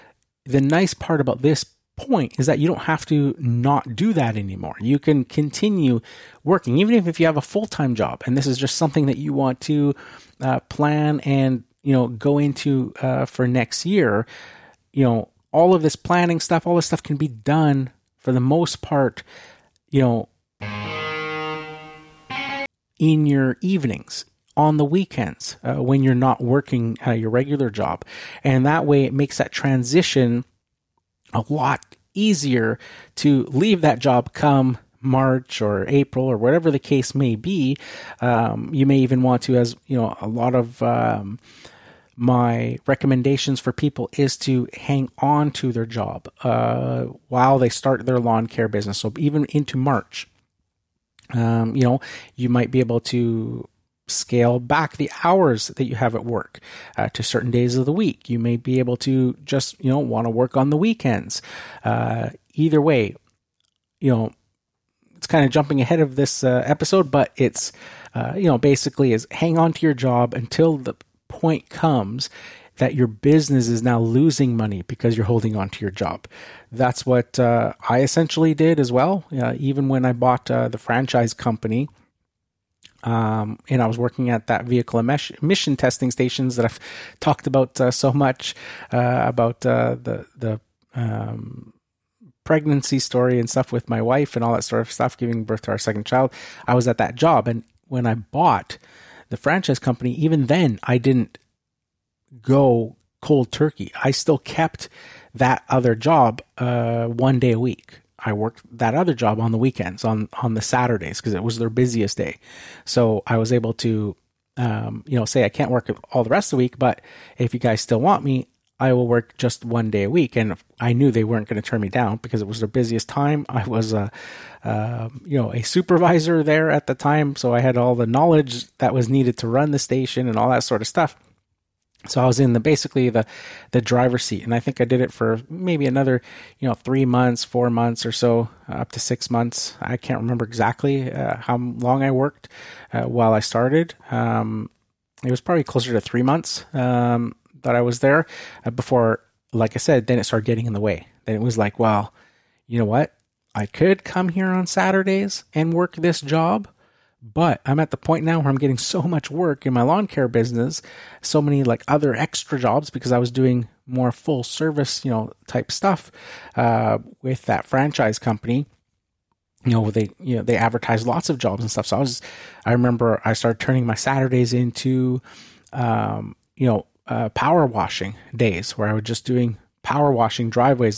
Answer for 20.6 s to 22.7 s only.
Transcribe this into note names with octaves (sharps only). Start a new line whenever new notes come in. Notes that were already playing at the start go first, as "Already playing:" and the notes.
G#2
D#3
C4
C#4
C#4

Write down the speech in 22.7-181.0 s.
in your evenings. On the weekends, uh, when you're not working uh, your regular job. And that way it makes that transition a lot easier to leave that job come March or April or whatever the case may be. Um, you may even want to, as you know, a lot of um, my recommendations for people is to hang on to their job uh, while they start their lawn care business. So even into March. Um, you know, you might be able to scale back the hours that you have at work uh, to certain days of the week. You may be able to just, you know, want to work on the weekends. Uh, either way, you know, it's kind of jumping ahead of this uh, episode, but it's, uh, you know, basically is hang on to your job until the point comes that your business is now losing money because you're holding on to your job. That's what uh, I essentially did as well. Even when I bought uh, the franchise company, um, and I was working at that vehicle emission testing stations that I've talked about uh, so much uh, about uh, the the um, pregnancy story and stuff with my wife and all that sort of stuff, giving birth to our second child. I was at that job, and when I bought the franchise company, even then I didn't go cold turkey. I still kept that other job uh, one day a week. I worked that other job on the weekends, on on the Saturdays, because it was their busiest day. So I was able to, um, you know, say I can't work all the rest of the week, but if you guys still want me, I will work just one day a week. And I knew they weren't going to turn me down because it was their busiest time. I was a, uh, you know, a supervisor there at the time, so I had all the knowledge that was needed to run the station and all that sort of stuff. So I was in the basically the the driver's seat, and I think I did it for maybe another you know three months, four months or so, uh, up to six months. I can't remember exactly uh, how long I worked uh, while I started. Um, it was probably closer to three months um, that I was there uh, before, like I said, then it started getting in the way. Then it was like, well, you know what? I could come here on Saturdays and work this job but I'm at the point now where I'm getting so much work in my lawn care business, so many like other extra jobs because I was doing more full service, you know, type stuff uh, with that franchise company. You know, they you know they advertise lots of jobs and stuff. So I was, I remember I started turning my Saturdays into, um, you know, uh, power washing days where I was just doing power washing driveways